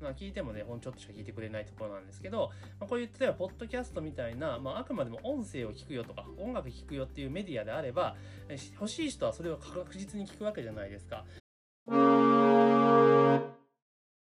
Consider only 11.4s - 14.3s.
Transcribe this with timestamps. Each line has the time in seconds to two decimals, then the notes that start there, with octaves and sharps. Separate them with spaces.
11.89 C#3 A#3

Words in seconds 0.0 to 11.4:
まあ、聞いてもねほんちょっとしか聞いてくれないところなんですけど、まあ、こういう例えばポッドキャストみたいな、まあ、あくまでも音声を聞くよとか音楽聞くよっていうメディアであれば欲しい人はそれを確実に聞くわけじゃないですか。